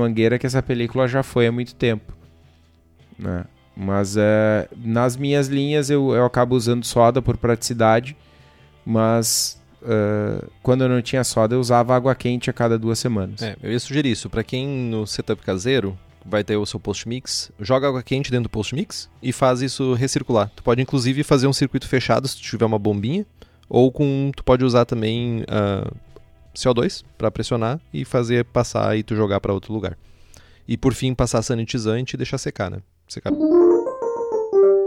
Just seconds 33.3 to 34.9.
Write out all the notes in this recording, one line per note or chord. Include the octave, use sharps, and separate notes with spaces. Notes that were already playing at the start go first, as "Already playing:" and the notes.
Already playing: D4
D#4
F4
A4
A#4
C5
A#4
A#4
A4
G4
D5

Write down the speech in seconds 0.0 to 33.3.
mangueira que essa película já foi há muito tempo. Né? Mas é, nas minhas linhas eu, eu acabo usando soda por praticidade, mas uh, quando eu não tinha soda eu usava água quente a cada duas semanas. É, eu ia sugerir isso. Para quem no setup caseiro vai ter o seu post mix, joga água quente dentro do post mix e faz isso recircular. Tu pode inclusive fazer um circuito fechado se tu tiver uma bombinha, ou com tu pode usar também uh, ah, CO2 para pressionar e fazer passar e tu jogar para outro lugar. E por fim passar sanitizante e deixar secar, né? Secar